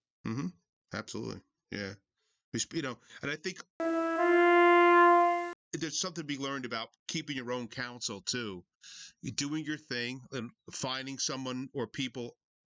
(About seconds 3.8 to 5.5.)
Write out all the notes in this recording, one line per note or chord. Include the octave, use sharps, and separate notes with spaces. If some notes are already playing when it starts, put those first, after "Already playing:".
Already playing: E4
F4